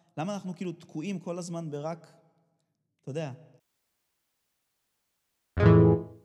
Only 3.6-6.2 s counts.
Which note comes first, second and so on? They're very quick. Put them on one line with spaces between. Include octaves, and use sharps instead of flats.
F2 G#3 A2 E3